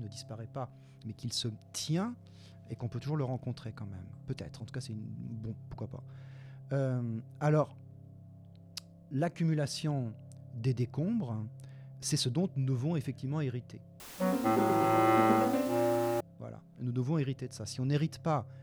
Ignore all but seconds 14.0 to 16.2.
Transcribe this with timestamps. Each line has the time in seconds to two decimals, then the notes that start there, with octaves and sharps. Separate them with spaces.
14.20 F#3 B3 C#4
14.33 A#3 C4
14.44 A2 A3
14.56 A2 F#3 G#3
14.68 E3 F#3
14.81 E3 F#3
14.93 F3 G3
15.05 F3 G3
15.17 G3 A3
15.29 G#3 A#3
15.41 B3 C#4
15.53 C4 D4
15.66 A#2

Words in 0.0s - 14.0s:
ne disparaît pas, mais qu'il se tient et qu'on peut toujours le rencontrer quand même. Peut-être, en tout cas, c'est une... bon, pourquoi pas. Euh, alors, l'accumulation des décombres, c'est ce dont nous devons effectivement hériter.